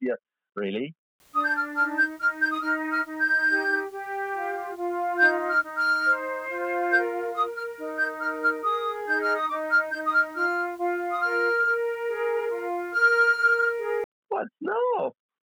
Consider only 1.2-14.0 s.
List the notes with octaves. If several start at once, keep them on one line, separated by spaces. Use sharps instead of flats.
D4 D#6
G6
F6
D#4 F6
G6
D#4 F6
G6
D#6
D#4 F6
F6
D#4
G6
G4
G4
F4
F4
D#4 G6
F6
D#4
F6
C5
F4
A#4 G6
A#4 D#6
F6
D#4
G6
A#4 F6
F6
G#4 D#6
D#4 G6
F6
D#6
D#4 D6
F6
D#4 G6
D#6
F6
F4 F6
F4
D#6
A#4 F6
A#4
G#4
F4
A#4 F6
A#4
G#4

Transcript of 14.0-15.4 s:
What? No!